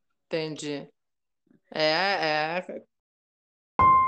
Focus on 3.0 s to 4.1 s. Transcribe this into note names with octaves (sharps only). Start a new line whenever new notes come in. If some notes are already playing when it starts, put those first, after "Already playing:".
C6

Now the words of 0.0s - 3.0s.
Entendi. É, é